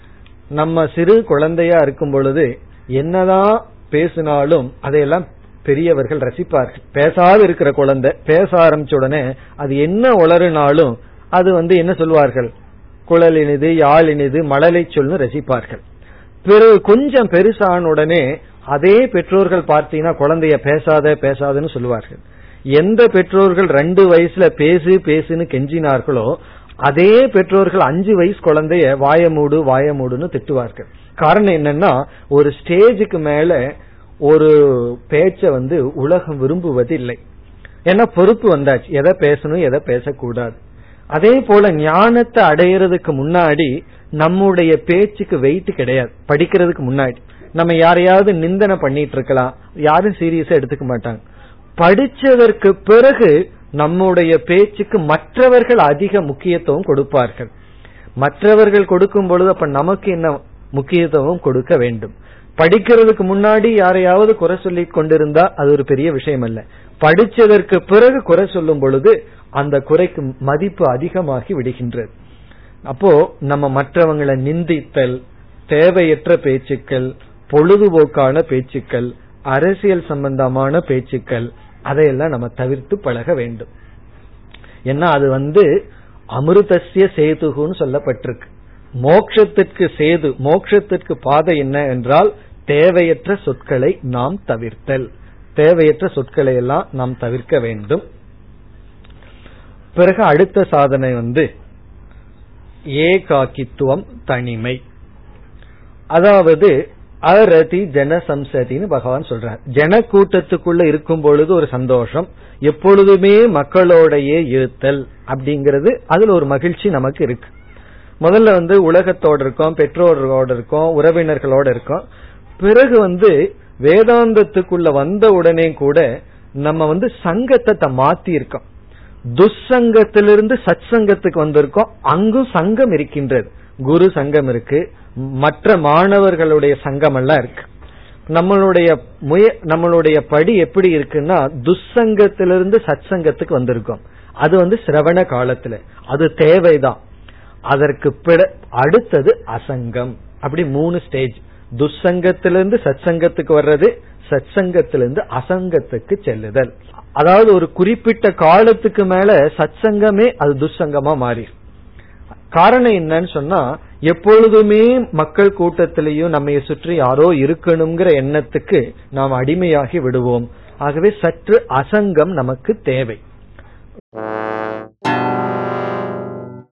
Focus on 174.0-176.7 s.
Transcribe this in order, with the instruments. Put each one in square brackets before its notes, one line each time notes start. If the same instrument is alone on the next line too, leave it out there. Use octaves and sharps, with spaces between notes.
[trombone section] B1 A2
[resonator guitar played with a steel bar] G2 B2 A5 [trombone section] F3 G3 G#3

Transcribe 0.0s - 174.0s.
நம்ம சிறு குழந்தையா இருக்கும் பொழுது என்னதான் பேசினாலும் அதையெல்லாம் பெரியவர்கள் ரசிப்பார்கள். பேசாது இருக்கிற குழந்தை பேச ஆரம்பிச்ச உடனே அது என்ன உளறினாலும் அது வந்து என்ன சொல்வார்கள்? குழலினிது யாழினிது யாழ் மழலை சொல்னு ரசிப்பார்கள். பிறகு கொஞ்சம் பெருசான உடனே அதே பெற்றோர்கள் பார்த்தீங்கன்னா குழந்தைய பேசாத பேசாதன்னு சொல்லுவார்கள். எந்த பெற்றோர்கள் ரெண்டு வயசுல பேசு பேசுன்னு கெஞ்சினார்களோ அதே பெற்றோர்கள் அஞ்சு வயசு குழந்தைய வாய மூடு வாய மூடுன்னு திட்டுவார்கள். காரணம் என்னன்னா ஒரு ஸ்டேஜுக்கு மேல ஒரு பேச்ச வந்து உலகம் விரும்புவது இல்லை ஏன்னா பொறுப்பு வந்தாச்சு. எதை பேசணும் எதை பேசக்கூடாது. அதே போல ஞானத்தை அடையிறதுக்கு முன்னாடி நம்முடைய பேச்சுக்கு வெயிட் கிடையாது. படிக்கிறதுக்கு முன்னாடி. நம்ம யாரையாவது நிந்தனை பண்ணிட்டு இருக்கலாம் யாரும் சீரியஸா எடுத்துக்க மாட்டாங்க. படிச்சதற்கு பிறகு நம்முடைய பேச்சுக்கு மற்றவர்கள் அதிக முக்கியத்துவம் கொடுப்பார்கள். மற்றவர்கள் கொடுக்கும் பொழுது அப்ப நமக்கு என்ன முக்கியத்துவம் கொடுக்க வேண்டும்? படிக்கிறதுக்கு முன்னாடி யாரையாவது குறை சொல்லி கொண்டிருந்தா அது ஒரு பெரிய விஷயம் அல்ல படிச்சதற்கு பிறகு குறை சொல்லும் பொழுது அந்த குறைக்கு மதிப்பு அதிகமாகி விடுகின்றது. அப்போ நம்ம மற்றவங்களை நிந்தித்தல் தேவையற்ற பேச்சுக்கள் பொழுதுபோக்கான பேச்சுக்கள் அரசியல் சம்பந்தமான பேச்சுக்கள் அதையெல்லாம் நம்ம தவிர்த்து பழக வேண்டும். ஏன்னா அது வந்து அமிர்தசிய சேதுகுன்னு சொல்லப்பட்டிருக்கு. மோக்ஷத்திற்கு சேது மோக்ஷத்திற்கு பாதை என்ன என்றால் தேவையற்ற சொற்களை நாம் தவிர்த்தல். தேவையற்ற சொற்களை எல்லாம் நாம் தவிர்க்க வேண்டும். பிறகு அடுத்த சாதனை வந்து ஏகாக்கித்துவம் தனிமை. அதாவது அரதி ஜனசம்சதின்னு பகவான் சொல்றார். ஜன கூட்டத்துக்குள்ள இருக்கும் பொழுது ஒரு சந்தோஷம் எப்பொழுதுமே மக்களோடையே இருத்தல் அப்படிங்கிறது அதுல ஒரு மகிழ்ச்சி நமக்கு இருக்கு. முதல்ல வந்து உலகத்தோடு இருக்கோம் பெற்றோர்களோடு இருக்கோம் உறவினர்களோட இருக்கோம். பிறகு வந்து வேதாந்தத்துக்குள்ள வந்த உடனே கூட நம்ம வந்து சங்கத்தை மாத்தி இருக்கோம் துசங்கத்திலிருந்து சத் சங்கத்துக்கு வந்திருக்கோம். அங்கும் சங்கம் இருக்கின்றது. குரு சங்கம் இருக்கு மற்ற மாணவர்களுடைய சங்கம் எல்லாம் இருக்கு. நம்மளுடைய முய நம்மளுடைய படி எப்படி இருக்குன்னா துசங்கத்திலிருந்து சத் சங்கத்துக்கு வந்திருக்கோம். அது வந்து சிரவண காலத்துல. அது தேவைதான். அதற்கு அடுத்தது அசங்கம். அப்படி மூணு ஸ்டேஜ் துசங்கத்திலிருந்து சத் சங்கத்துக்கு வர்றது சத் சங்கத்திலிருந்து அசங்கத்துக்கு செல்லுதல். அதாவது ஒரு குறிப்பிட்ட காலத்துக்கு மேல சத் சங்கமே அது துசங்கமா மாறி. காரணம் என்னன்னு சொன்னா எப்பொழுதுமே மக்கள் கூட்டத்திலையும் நம்மை சுற்றி யாரோ இருக்கணுங்கிற எண்ணத்துக்கு நாம் அடிமையாகி விடுவோம். ஆகவே சற்று அசங்கம் நமக்கு தேவை.